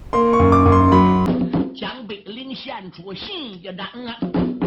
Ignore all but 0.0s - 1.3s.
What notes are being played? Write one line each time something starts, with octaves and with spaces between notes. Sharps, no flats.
A#3 C6
C#6
F#2
D6
F#2
C6
F#3 B5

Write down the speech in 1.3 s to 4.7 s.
江北岭献出信一张啊，